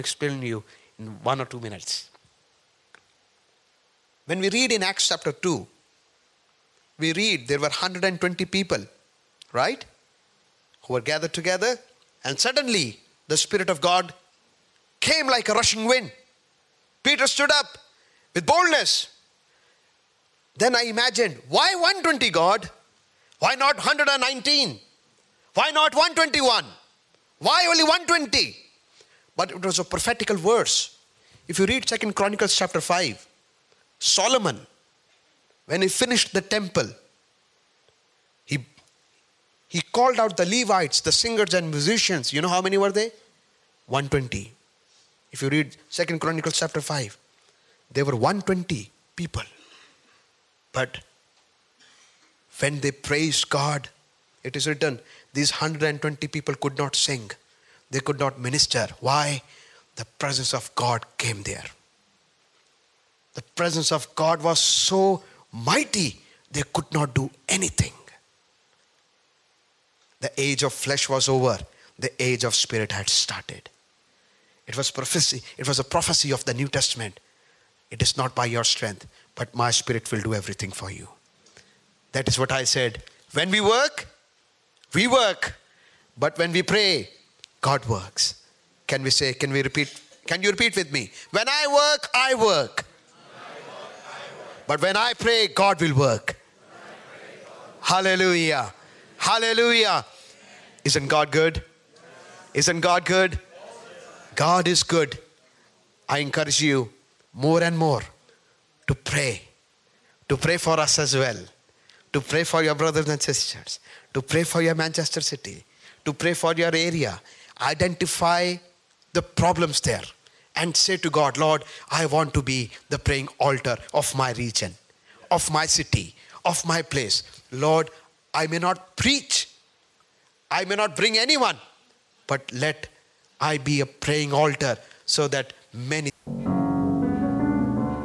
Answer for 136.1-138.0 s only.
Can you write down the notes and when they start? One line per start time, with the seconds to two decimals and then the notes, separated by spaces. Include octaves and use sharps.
136.27 F#1
136.46 F#2 C#3 E3
136.64 F#1
136.83 F#2 C#3 E3
137.02 C#2 B3
137.21 B2 C#4
137.39 C#2 D4
137.58 B2
137.77 D2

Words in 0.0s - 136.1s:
explain to you in one or two minutes. When we read in Acts chapter 2, we read there were 120 people, right? Who were gathered together, and suddenly the Spirit of God came like a rushing wind. Peter stood up with boldness. Then I imagined, why 120 God? Why not 119? Why not 121? Why only 120? But it was a prophetical verse. If you read Second Chronicles chapter 5, Solomon, when he finished the temple, he, he called out the Levites, the singers and musicians. You know how many were they? 120. If you read Second Chronicles chapter 5, there were 120 people. But when they praised God, it is written, these 120 people could not sing they could not minister. Why? The presence of God came there. The presence of God was so mighty, they could not do anything. The age of flesh was over, the age of spirit had started. It was prophecy, it was a prophecy of the New Testament. It is not by your strength, but my spirit will do everything for you. That is what I said. When we work, we work. But when we pray, God works. Can we say, can we repeat? Can you repeat with me? When I work, I work. But when I pray, God will work. Hallelujah. Hallelujah. Isn't God good? Isn't God good? God is good. I encourage you more and more to pray. To pray for us as well. To pray for your brothers and sisters. To pray for your Manchester city. To pray for your area identify the problems there and say to God, Lord, I want to be the praying altar of my region, of my city, of my place. Lord, I may not preach, I may not bring anyone, but let I be a praying altar so that many